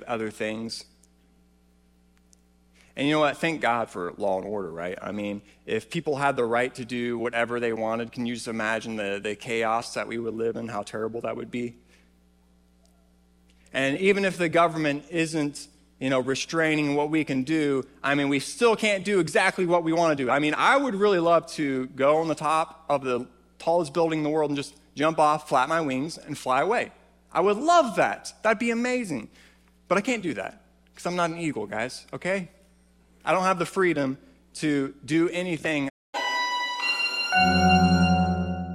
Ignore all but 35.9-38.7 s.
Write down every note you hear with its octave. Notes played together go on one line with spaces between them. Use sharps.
B5
F6
F2 F#3 F#5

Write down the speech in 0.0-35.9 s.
other things. And you know what? Thank God for law and order, right? I mean, if people had the right to do whatever they wanted, can you just imagine the, the chaos that we would live in, how terrible that would be? And even if the government isn't you know, restraining what we can do, I mean, we still can't do exactly what we want to do. I mean, I would really love to go on the top of the tallest building in the world and just jump off, flap my wings, and fly away. I would love that. That'd be amazing. But I can't do that because I'm not an eagle, guys, okay? I don't have the freedom to do anything